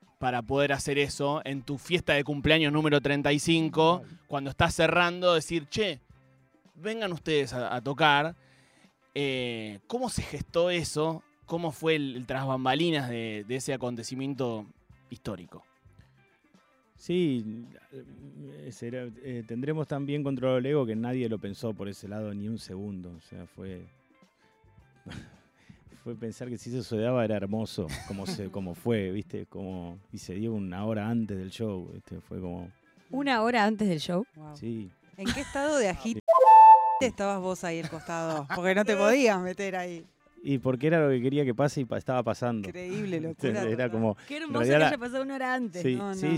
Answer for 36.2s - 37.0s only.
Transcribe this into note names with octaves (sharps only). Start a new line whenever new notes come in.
E5
C6
C5
A5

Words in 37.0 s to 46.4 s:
Sí. estabas vos ahí al costado? Porque no te podías meter ahí. Y porque era lo que quería que pase y pa- estaba pasando. Increíble locura. Era total. como. Qué hermoso realidad que haya pasado una hora antes. Sí, No, sí, no.